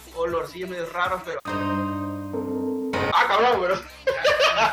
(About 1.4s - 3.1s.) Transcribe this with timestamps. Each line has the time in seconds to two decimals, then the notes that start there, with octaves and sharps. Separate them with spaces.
1.45 G2 D#4 C5 C6 D#6
2.33 C4 A4 A#4
2.93 F#1 G2 B3 D#4 C#5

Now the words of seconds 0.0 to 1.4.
olorcillo medio raro, pero...